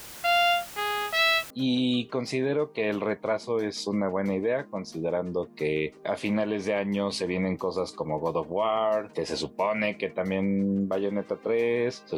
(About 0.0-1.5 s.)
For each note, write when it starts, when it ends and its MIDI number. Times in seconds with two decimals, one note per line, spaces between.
0.24 0.59 77
0.77 1.07 68
1.13 1.38 76